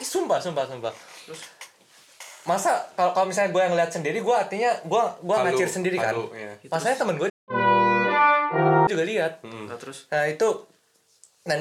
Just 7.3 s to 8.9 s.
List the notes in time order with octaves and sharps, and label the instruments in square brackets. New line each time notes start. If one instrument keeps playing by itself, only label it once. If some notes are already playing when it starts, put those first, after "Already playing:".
[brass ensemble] A#2 G3 B4
D4
D#3 F3 E4 F#4 G4 A#4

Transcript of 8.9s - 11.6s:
juga lihat. Nah, terus? Nah itu dan